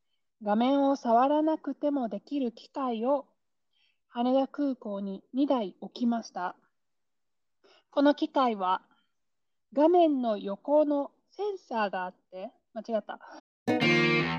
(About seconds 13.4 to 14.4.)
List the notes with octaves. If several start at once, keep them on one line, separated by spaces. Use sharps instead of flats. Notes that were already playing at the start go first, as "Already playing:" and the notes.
B3 D#4
D#2 D#3 F3 A#3
E2